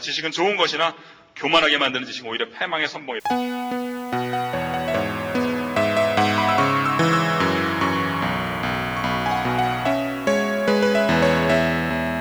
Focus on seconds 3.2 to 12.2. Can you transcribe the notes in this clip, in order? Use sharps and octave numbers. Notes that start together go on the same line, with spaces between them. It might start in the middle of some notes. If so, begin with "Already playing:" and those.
G#5
B3 F#5
B3
B2 F#5
F#5
E2 C#5
F#5
E5
G#2 C#5
B3
G#2 E5
E5
G#2 F#5
B5
E6
C#3 C#6
E6
E3
E6
F#2 E6
F#2 C#6
B1
B1
C#6
B1 B5
G#5
F#5
B2
F#5
C#4 E5
G#3 C#5
G#3 B4
B4
E5
E2
C#5
E2 E5
E2